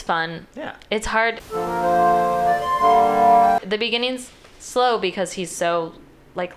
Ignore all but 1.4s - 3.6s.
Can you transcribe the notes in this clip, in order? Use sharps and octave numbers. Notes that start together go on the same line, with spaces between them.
D3 F3 A#3 A4
A#4
C5
D5
C6
D3 G3 A#3 C6
G5